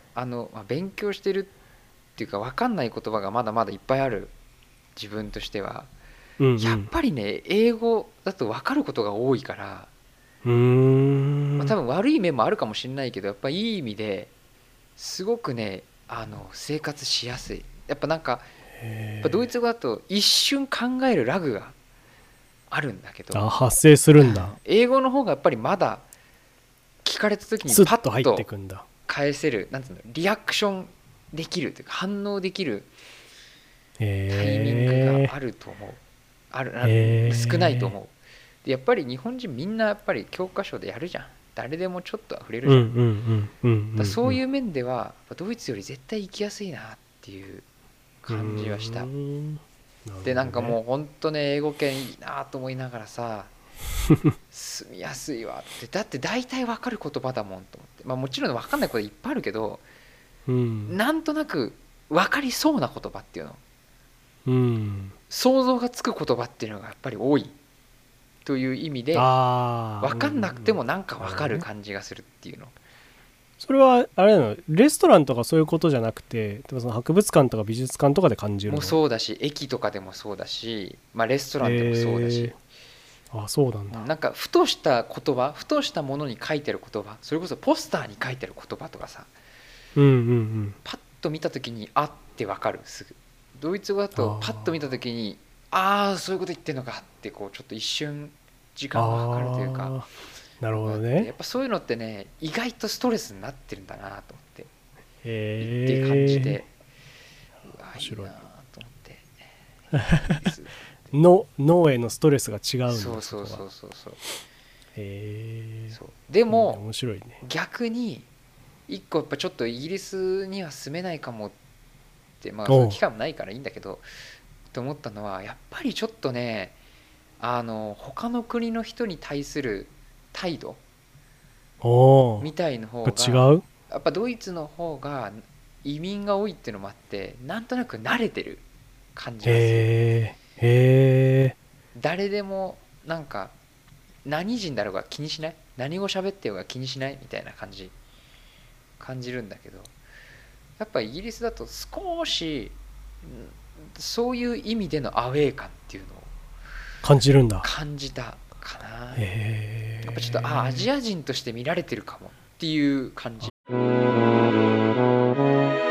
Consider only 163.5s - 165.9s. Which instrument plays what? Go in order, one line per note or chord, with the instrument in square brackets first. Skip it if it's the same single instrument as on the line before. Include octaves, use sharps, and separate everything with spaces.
[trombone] B2 [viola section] A3 C#4 E4 G#4 B4
[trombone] A#2
A2
B2
[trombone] C#3 [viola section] B3 E4 G#4 B4 D#5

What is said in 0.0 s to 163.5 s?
あの、まあ、勉強してるっていうか分かんない言葉がまだまだいっぱいある。自分としてはうんうん。やっぱりね英語だと分かることが多いから、うーん。まあ、多分悪い面もあるかもしれないけどやっぱいい意味ですごくねあの生活しやすい。やっぱなんかやっぱドイツ語だと一瞬考えるラグがあるんだけどあ発生するんだ。英語の方がやっぱりまだ聞かれた時にスパッッと入ってとくんだ。返せるなんつうのリアクションできるというか反応できるタイミングへがあると思う、あるあへー。少ないと思う。でやっぱり日本人みんなやっぱり教科書でやるじゃん。誰でもちょっと触れるじゃん、そういうう面ではドイツより絶対行きやすいなっていう感じはした、でなんかもうほんとね英語圏いいなと思いながらさ住みやすいわって。だって大体わかる言葉だもんと思って。まあもちろんわかんないこといっぱいあるけどう、うん。なんとなくわかりそうな言葉っていうの。うん、想像がつく言葉っていうのがやっぱり多いという意味で分かんなくてもなんか分かる感じがするっていうの。それはあれなの？レストランとかそういうことじゃなくてでもその博物館とか美術館とかで感じるの？もそうだし駅とかでもそうだし、まあ、レストランでもそうだし、へー。あそうなんだ。なんかふとした言葉ふとしたものに書いてる言葉それこそポスターに書いてる言葉とかさうんうんうん。パッと見た時にあって分かる。すぐドイツ語だとパッと見た時にああそういうこと言ってんのかってこうちょっと一瞬時間がかかるというか。なるほどやねっぱそういうのってね意外とストレスになってるんだなと思って。へっていう感じで、うわ面白い。なと思って。の脳へのストレスが違うんだそうそうそうそう。そうへえそう。でも、面白いね。逆に一個やっぱちょっとイギリスには住めないかもってまあ期間もないからいいんだけどと思ったのはやっぱりちょっとねあの他の国の人に対する態度みたいの方違がう？やっぱドイツの方が移民が多いっていうのもあってなんとなく慣れてる感じがする。誰でもなんか何人だろうが気にしない？何語喋ってようが気にしない？みたいな感じ。感じるんだけどやっぱイギリスだと少しんそういう意味でのアウェー感っていうのを感じるんだ。感じたかな。へえ。やっぱちょっとあアジア人として見られてるかもっていう感じ。